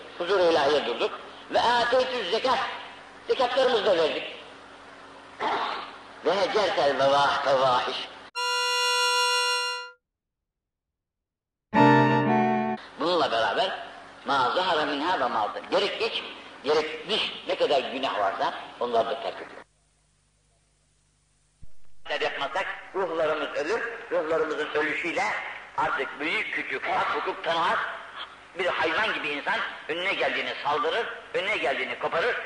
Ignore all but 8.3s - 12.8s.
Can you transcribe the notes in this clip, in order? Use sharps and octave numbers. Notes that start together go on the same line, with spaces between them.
B4 F6
C3 A3 D4 A#4 A5 A#5
A3 F#4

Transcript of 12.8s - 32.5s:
Bununla beraber ma zahara minha ve maldır. Gerek iç, gerek dış ne kadar günah varsa onları da terk ediyor. yapmasak ruhlarımız ölür, ruhlarımızın ölüşüyle artık büyük küçük hak hukuk tanımaz, bir hayvan gibi insan önüne geldiğini saldırır, önüne geldiğini koparır.